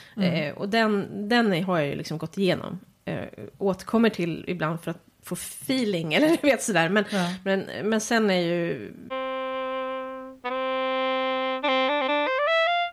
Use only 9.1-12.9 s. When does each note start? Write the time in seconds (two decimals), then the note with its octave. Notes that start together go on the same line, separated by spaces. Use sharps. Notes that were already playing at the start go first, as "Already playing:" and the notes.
Already playing: C4
10.44 B3
10.50 C4
11.63 D4
11.68 C4
11.88 D4
12.01 C4
12.08 D4
12.27 C5
12.38 D5
12.47 E5
12.67 F5